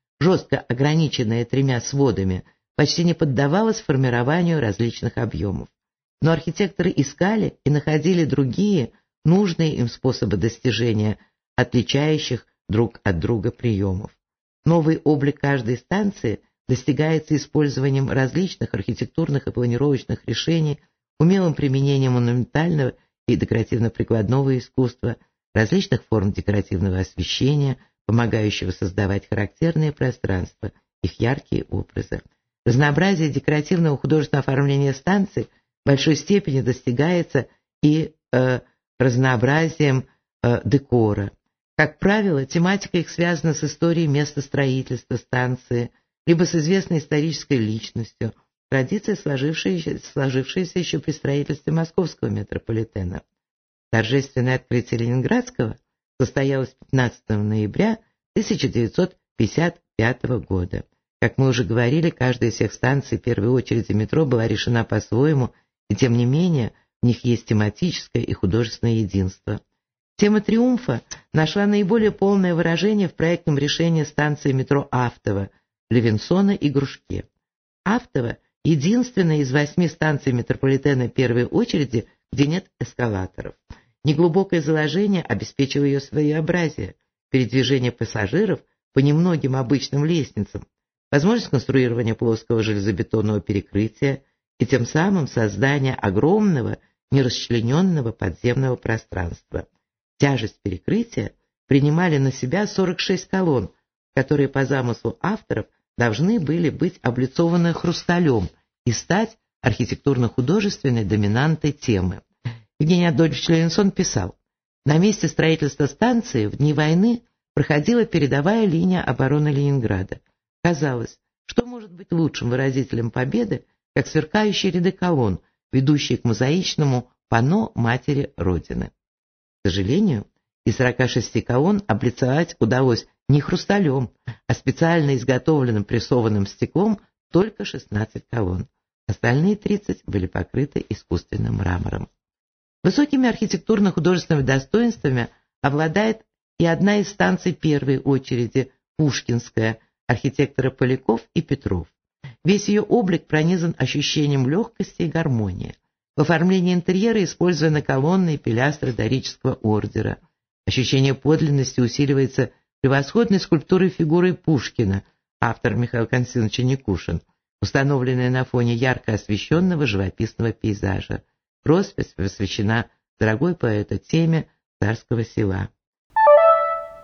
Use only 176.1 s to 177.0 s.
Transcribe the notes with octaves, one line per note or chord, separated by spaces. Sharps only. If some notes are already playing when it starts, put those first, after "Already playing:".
A5
D5
E5